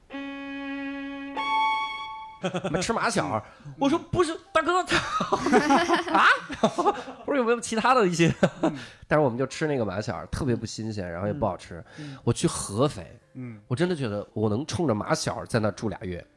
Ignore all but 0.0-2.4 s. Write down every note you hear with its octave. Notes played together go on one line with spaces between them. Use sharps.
C#4
A5 C#6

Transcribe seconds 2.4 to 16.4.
我们吃马小。我说不是，大哥，啊，我说有没有其他的一些？但是我们就吃那个马小，特别不新鲜，然后也不好吃。我去合肥，嗯我真的觉得我能冲着马小在那住俩月。